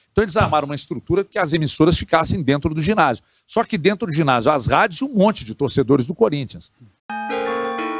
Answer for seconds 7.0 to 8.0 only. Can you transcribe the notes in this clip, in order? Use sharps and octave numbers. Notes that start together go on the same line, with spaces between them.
A3 G#5 G6
C#4 A4 A#4 C5 G5
A#3 C#6 A6
G5
D#4 E4 A4 C#6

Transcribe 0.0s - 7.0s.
Então eles armaram uma estrutura que as emissoras ficassem dentro do ginásio. Só que dentro do ginásio, as rádios e um monte de torcedores do Corinthians.